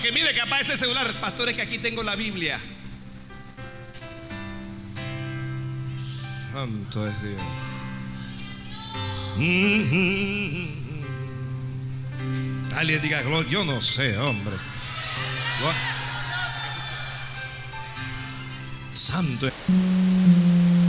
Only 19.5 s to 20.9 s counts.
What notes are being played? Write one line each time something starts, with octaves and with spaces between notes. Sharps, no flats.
F#3
F3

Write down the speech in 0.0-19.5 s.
que mire que aparece el celular. Pastores, que aquí tengo la Biblia. Santo es Dios. Alguien diga gloria. Yo no sé, hombre. Santo